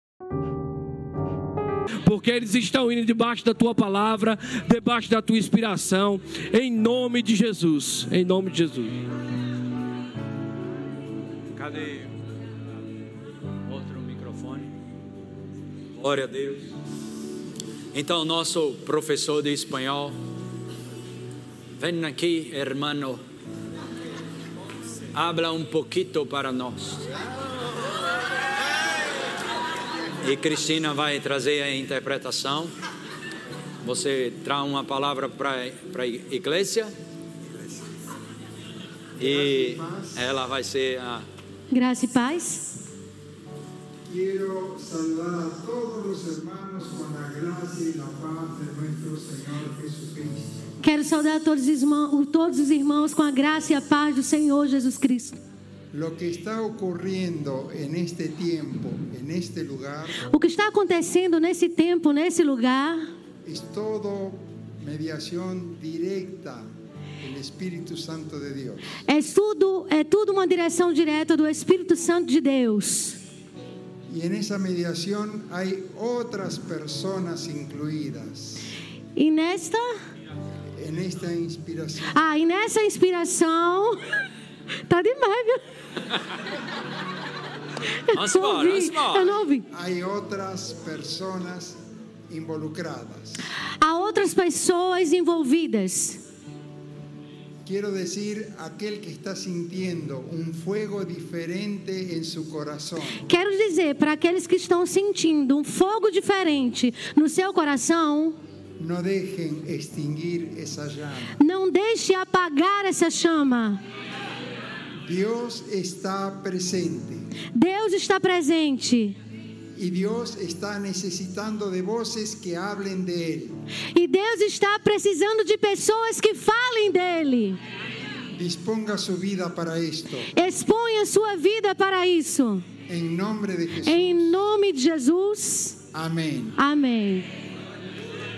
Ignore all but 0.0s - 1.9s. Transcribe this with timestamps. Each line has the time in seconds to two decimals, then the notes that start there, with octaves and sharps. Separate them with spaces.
0.20 F#4
0.30 F1 D#2 C#3 G4
1.13 G#1 F#2 D3 F#3 G4
1.57 G#4
1.68 G4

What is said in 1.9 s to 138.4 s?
porque eles estão indo debaixo da tua palavra, debaixo da tua inspiração, em nome de Jesus em nome de Jesus. Cadê outro microfone? Glória a Deus. Então, nosso professor de espanhol, vem aqui, hermano, habla um pouquinho para nós. E Cristina vai trazer a interpretação. Você traz uma palavra para a igreja. E ela vai ser a. Graça e paz. Quiero saludar a todos los hermanos con la gracia y la paz de. Quero saudar todos os, irmãos, todos os irmãos com a graça e a paz do Senhor Jesus Cristo. Lo que está ocurriendo en este tiempo, en este lugar, O que está acontecendo nesse tempo, nesse lugar, es todo mediación directa del Espíritu Santo de Dios. é tudo, é tudo uma direção direta do Espírito Santo de Deus. Y en esa mediación hay otras personas incluidas. E nesta, En esta inspiración ah, e nessa inspiração, tá demais, viu? Eu Vamos não embora, ouvi, vamos embora. eu não ouvi. hay otras personas involucradas. Há outras pessoas envolvidas. Quiero decir, aquel que está sintiendo un fuego diferente en su corazón, Quero dizer para aqueles que estão sentindo um fogo diferente no seu coração, no dejen extinguir esa llama. não deixe apagar essa chama. Dios está presente Deus está presente y Dios está necesitando de voces que hablen de Él. e Deus está precisando de pessoas que falem dele. Disponga su vida para esto. Exponha sua vida para isso. En nombre de Jesús. Em nome de Jesus. Amén. Amém.